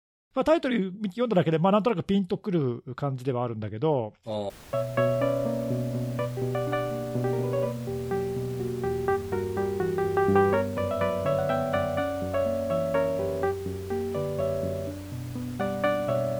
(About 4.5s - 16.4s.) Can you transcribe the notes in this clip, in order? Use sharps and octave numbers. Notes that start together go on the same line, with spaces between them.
B2 C#5 E5
B2 C#5 E5
C#4 B4 D5
A#3
B2
B2
B2 B4 D5
G4
B2
D5 F#5
D4
D5 F#5
A#3
B2
G4
A#4
B2 B4
C#5
A#3 B4 D5
E2 G4
F#3 G4
B2
A#3 F#4
E2 G4
G2 G4
G2 F#4 A#4
G3 G4
E3 F#4
G4
G2
G4
G2
G4 B4
B3 A#4 C#5
F#2 B4 D5
E5
F#3 B4 D5
D3 C#5 E5
F#5
B3 E5 G5
F#2 D5 F#5
C#4 D5 F#5
F#2
C#5 E5
A#3
E3 C#5 E5
C#4 A#4 C#5
F#2 G4 B4
F#2 G4
F#2
A#3 G4
D3 B4 D5
F#2 C#5 E5
F#2
D4
B2
B3
G3 D5 F#5
D4 D5 F#5
B2 C#5 E5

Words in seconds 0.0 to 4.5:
まあタイトル読んだだけで、まあなんとなくピンとくる感じではあるんだけど。